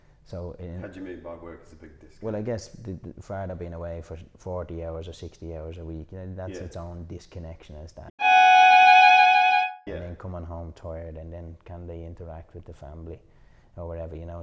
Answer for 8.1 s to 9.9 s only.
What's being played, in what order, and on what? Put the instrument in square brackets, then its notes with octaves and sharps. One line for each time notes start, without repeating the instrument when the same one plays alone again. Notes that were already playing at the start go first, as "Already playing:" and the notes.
[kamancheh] F#5 G#5